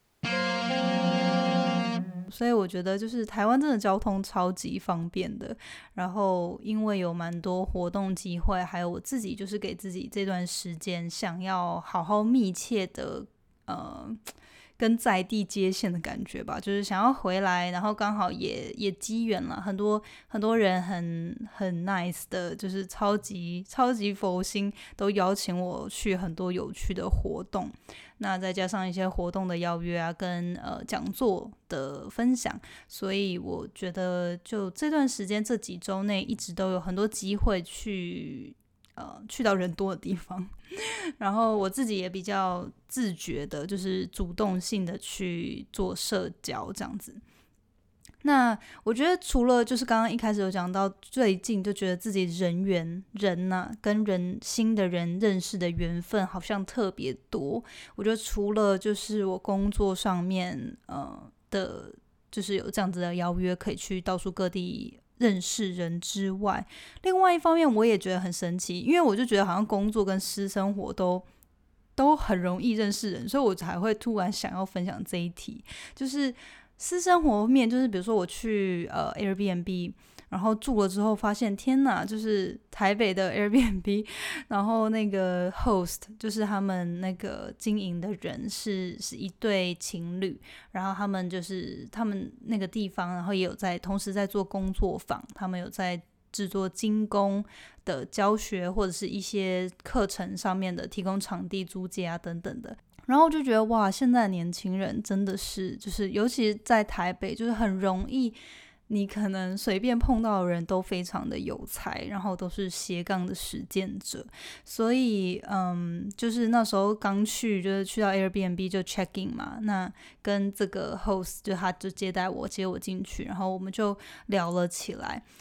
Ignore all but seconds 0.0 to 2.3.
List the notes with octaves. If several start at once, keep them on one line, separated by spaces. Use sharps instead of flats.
F#3 A#3 C5
F3 F#3 C4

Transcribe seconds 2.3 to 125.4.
所以我觉得就是台湾真的交通超级方便的。然后因为有蛮多活动机会，还有我自己就是给自己这段时间想要好好密切的，呃。跟在地接线的感觉吧，就是想要回来，然后刚好也也机缘了，很多很多人很很 nice 的，就是超级超级佛心，都邀请我去很多有趣的活动。那再加上一些活动的邀约啊，跟呃讲座的分享，所以我觉得就这段时间这几周内，一直都有很多机会去。呃，去到人多的地方，然后我自己也比较自觉的，就是主动性的去做社交这样子。那我觉得除了就是刚刚一开始有讲到，最近就觉得自己人缘人呐，跟人新的人认识的缘分好像特别多。我觉得除了就是我工作上面呃的，就是有这样子的邀约，可以去到处各地。认识人之外，另外一方面我也觉得很神奇，因为我就觉得好像工作跟私生活都都很容易认识人，所以我才会突然想要分享这一题，就是 私生活面，就是比如说我去呃 Airbnb。然后住了之后发现，天哪！就是台北的 Airbnb，然后那个 host 就是他们那个经营的人是是一对情侣，然后他们就是他们那个地方，然后也有在同时在做工作坊，他们有在制作精工的教学或者是一些课程上面的提供场地租借啊等等的，然后就觉得哇，现在年轻人真的是就是尤其在台北，就是很容易。你可能随便碰到的人都非常的有才，然后都是斜杠的实践者，所以嗯，就是那时候刚去，就是去到 Airbnb 就 check in 嘛，那 跟这个 host 就他就接待我，接我进去，然后我们就聊了起来，